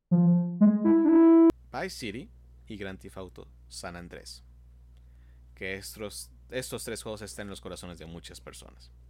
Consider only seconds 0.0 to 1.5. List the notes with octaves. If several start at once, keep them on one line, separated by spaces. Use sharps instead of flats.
F3
G#3
E4
D4
E4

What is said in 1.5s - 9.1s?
Vice City y Grand Theft Auto San Andrés. Que estos, estos tres juegos están en los corazones de muchas personas.